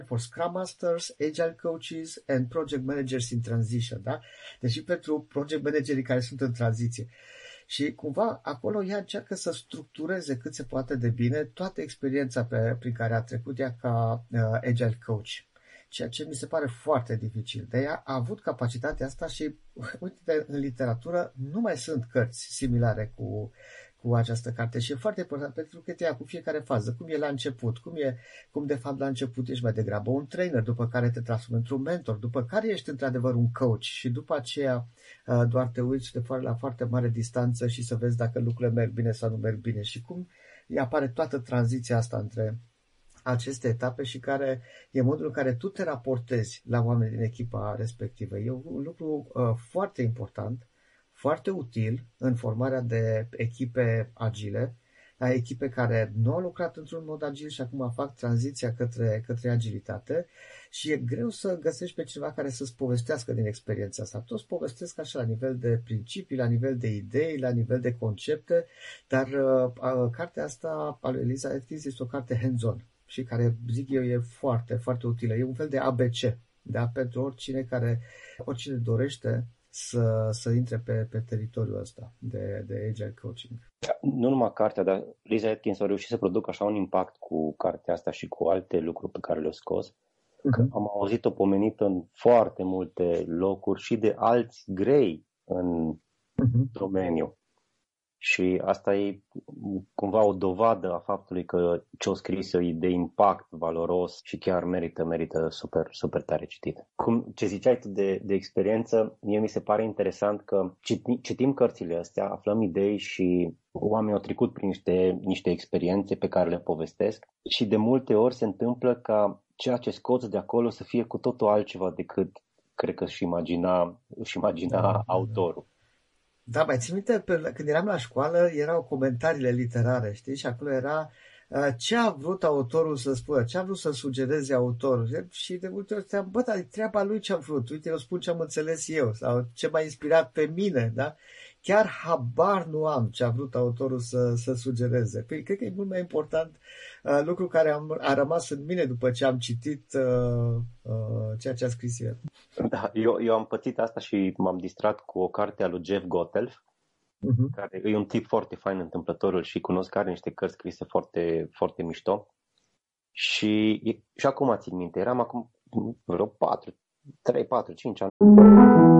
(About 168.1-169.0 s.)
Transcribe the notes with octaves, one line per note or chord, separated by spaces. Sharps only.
G#3
A4
B3
E3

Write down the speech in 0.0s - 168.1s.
for Scrum Masters, Agile Coaches and Project Managers in Transition. Da? Deci pentru project managerii care sunt în tranziție. Și cumva acolo ea încearcă să structureze cât se poate de bine toată experiența pe, prin care a trecut ea ca uh, agile coach. Ceea ce mi se pare foarte dificil. De ea a avut capacitatea asta și, uite, în literatură nu mai sunt cărți similare cu, cu această carte și e foarte important pentru că te ia cu fiecare fază, cum e la început, cum e, cum de fapt la început ești mai degrabă un trainer, după care te transformi într-un mentor, după care ești într-adevăr un coach și după aceea uh, doar te uiți de la foarte mare distanță și să vezi dacă lucrurile merg bine sau nu merg bine și cum apare toată tranziția asta între aceste etape și care e modul în care tu te raportezi la oameni din echipa respectivă. E un lucru uh, foarte important foarte util în formarea de echipe agile, la echipe care nu au lucrat într-un mod agil și acum fac tranziția către, către agilitate și e greu să găsești pe cineva care să-ți povestească din experiența asta. Toți povestesc așa la nivel de principii, la nivel de idei, la nivel de concepte, dar uh, uh, cartea asta a lui Eliza Atkins este o carte hands-on și care, zic eu, e foarte, foarte utilă. E un fel de ABC da? pentru oricine care, oricine dorește să, să intre pe, pe teritoriul ăsta de, de agile coaching. Nu numai cartea, dar Lisa Atkins a reușit să producă așa un impact cu cartea asta și cu alte lucruri pe care le-au scos. Uh-huh. Am auzit-o pomenită în foarte multe locuri și de alți grei în uh-huh. domeniu. Și asta e cumva o dovadă a faptului că ce-o scris e de impact valoros și chiar merită, merită super, super tare citit. Cum, ce ziceai tu de, de experiență, mie mi se pare interesant că citim, citim cărțile astea, aflăm idei și oamenii au trecut prin niște, niște experiențe pe care le povestesc și de multe ori se întâmplă ca ceea ce scoți de acolo să fie cu totul altceva decât cred că și imagina, își imagina da, autorul. Da, mai țin minte, pe, când eram la școală, erau comentariile literare, știi? Și acolo era uh, ce a vrut autorul să spună, ce a vrut să sugereze autorul. Și de multe ori ți-am, bă, dar e treaba lui ce a vrut. Uite, eu spun ce am înțeles eu sau ce m-a inspirat pe mine, da? Chiar habar nu am ce a vrut autorul să, să sugereze. Păi, cred că e mult mai important uh, lucru care am, a rămas în mine după ce am citit uh, uh, ceea ce a scris el. Da, eu, eu am pățit asta și m-am distrat cu o carte a lui Jeff Gottelf, uh-huh. care e un tip foarte fain întâmplătorul și cunosc care niște cărți scrise foarte, foarte mișto. Și, și acum țin minte, eram acum vreo 4, 3, 4, 5 ani,